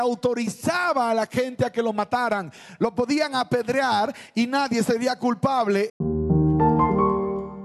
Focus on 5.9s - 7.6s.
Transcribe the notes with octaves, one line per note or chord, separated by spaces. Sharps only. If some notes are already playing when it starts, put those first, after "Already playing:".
D#2
D#3
A#3 A5
C6
G3
C#6